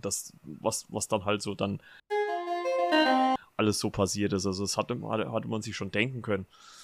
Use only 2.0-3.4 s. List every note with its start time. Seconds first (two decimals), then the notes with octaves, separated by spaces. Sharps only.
2.11 G#4
2.29 F4
2.47 F4
2.65 C5
2.78 F4
2.92 D#4
3.05 C4